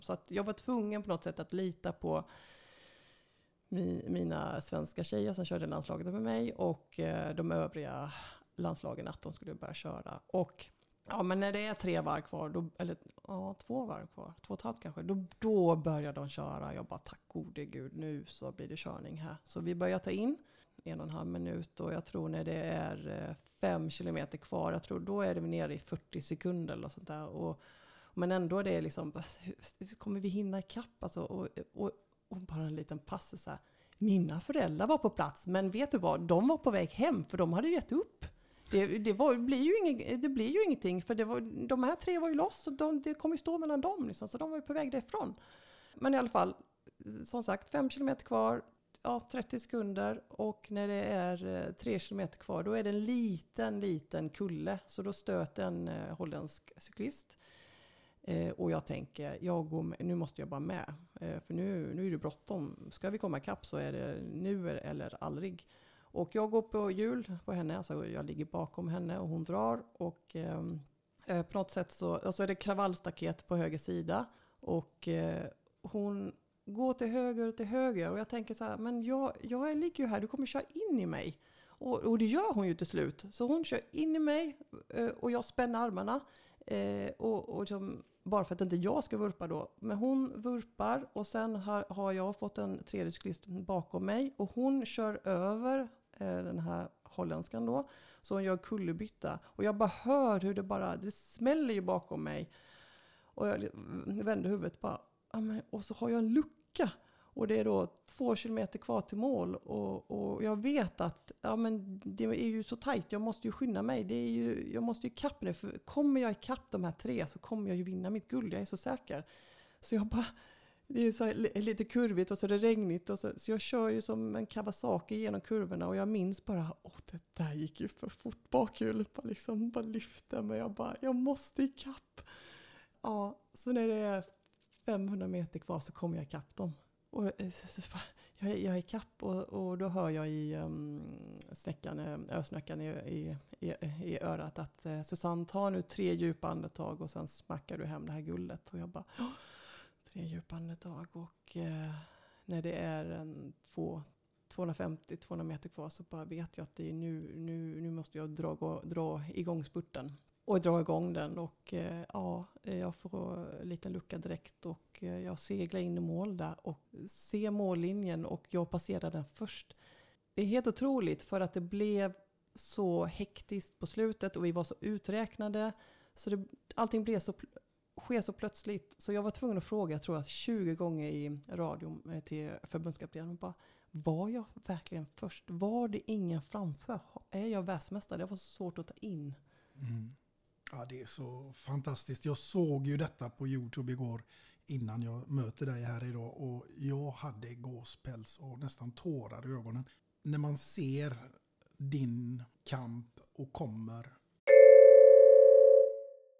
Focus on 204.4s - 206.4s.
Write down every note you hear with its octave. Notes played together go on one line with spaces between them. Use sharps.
A4 C5 C#5